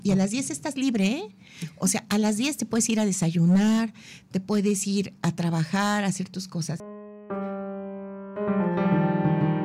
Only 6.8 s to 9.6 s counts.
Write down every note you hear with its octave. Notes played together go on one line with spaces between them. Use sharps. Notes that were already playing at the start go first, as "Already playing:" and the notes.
Already playing: G#3
G3
G#3
G3
F3
G3
F3
D#3
D#3
D#3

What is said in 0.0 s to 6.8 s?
y a las 10 estás libre, ¿eh? O sea, a las 10 te puedes ir a desayunar, te puedes ir a trabajar, a hacer tus cosas